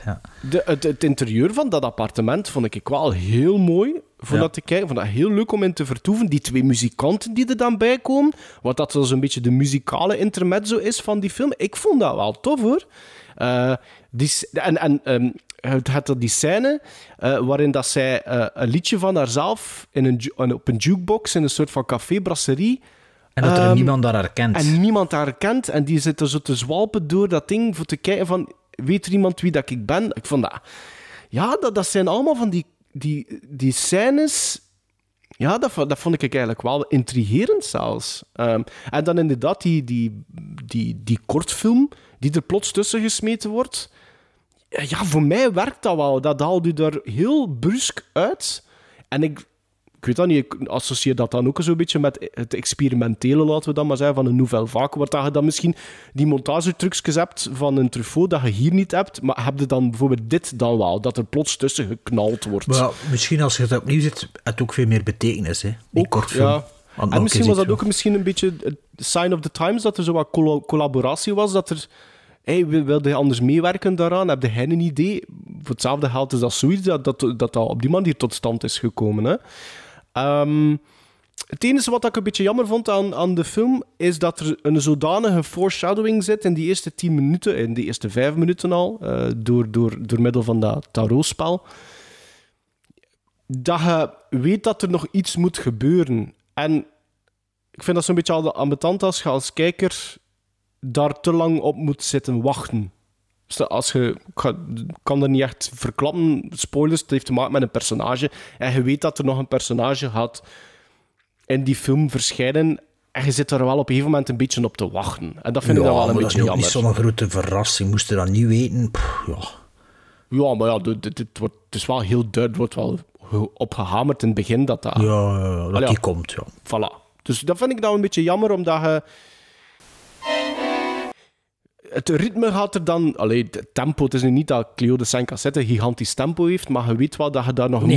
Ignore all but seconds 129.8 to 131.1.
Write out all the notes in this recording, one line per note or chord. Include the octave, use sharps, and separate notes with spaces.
C4 D4 D#5 E5 A#5 C6
B3 C4 D4 E4 F#4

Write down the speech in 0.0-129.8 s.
Ja. De, het, het interieur van dat appartement vond ik wel heel mooi. Voor Ja. dat te kijken. vond dat heel leuk om in te vertoeven. Die twee muzikanten die er dan bij komen. Wat dat zo'n beetje de muzikale intermezzo is van die film. Ik vond dat wel tof hoor. Eh, die, en en ehm, het had die scène eh, waarin dat zij eh, een liedje van haarzelf in een, op een jukebox in een soort van café-brasserie. En dat er Ehm, niemand daar herkent. En niemand haar kent. En die zit er zo te zwalpen door dat ding voor te kijken van... Weet er iemand wie dat ik ben? Ik vond dat... Ja, dat, dat zijn allemaal van die, die, die scènes... Ja, dat, dat vond ik eigenlijk wel intrigerend zelfs. Ehm, en dan inderdaad die, die, die, die kortfilm die er plots tussen gesmeten wordt. Ja, voor mij werkt dat wel. Dat haalt u daar heel brusk uit. En ik, ik weet dat niet, ik associeer dat dan ook zo'n beetje met het experimentele, laten we dat maar zeggen, van een nouvelle vaak, waar dat je dan misschien die montagetrucjes hebt van een Truffaut dat je hier niet hebt, maar heb je dan bijvoorbeeld dit dan wel, dat er plots tussen geknald wordt. Maar ja, misschien als je het opnieuw zit, het het ook veel meer betekenis, hè? Die Ook, kortfilm. ja. Want En misschien is was dat ook misschien een beetje het sign of the times, dat er zo wat collaboratie was, dat er... Hey, wil- wilde je anders meewerken daaraan? Heb hij een idee? Voor hetzelfde geld is dat zoiets dat dat, dat, dat op die manier tot stand is gekomen. Hè? Ehm, het enige wat ik een beetje jammer vond aan, aan de film, is dat er een zodanige foreshadowing zit in die eerste tien minuten, in die eerste vijf minuten al, eh, door, door, door middel van dat tarotspel, dat je weet dat er nog iets moet gebeuren. En ik vind dat zo'n beetje al ambetant als je als kijker daar te lang op moet zitten wachten. Dus Als je, kan er niet echt verklappen, spoilers, het heeft te maken met een personage. En je weet dat er nog een personage gaat in die film verschijnen. En je zit er wel op een gegeven moment een beetje op te wachten. En dat vind ik dan wel een dat beetje is ook jammer. niet zo'n grote verrassing. Moest je dat niet weten? Pff, ja. Ja, maar ja, dit, dit- dit wordt, het is wel heel duidelijk, wordt wel ge- opgehamerd in het begin dat dat... Ja, dat die komt, ja. Voilà. Dus dat vind ik dan een beetje jammer, omdat je...